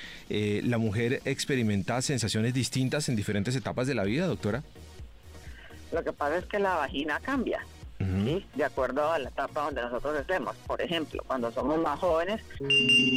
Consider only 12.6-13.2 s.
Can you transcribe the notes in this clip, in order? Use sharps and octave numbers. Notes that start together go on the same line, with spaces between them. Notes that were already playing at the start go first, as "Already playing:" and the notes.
Already playing: C#3
F7
B2
F7
C3